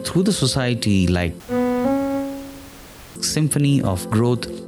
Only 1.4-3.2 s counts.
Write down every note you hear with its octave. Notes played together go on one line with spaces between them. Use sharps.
B3
C#4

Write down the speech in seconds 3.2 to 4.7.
symphony of growth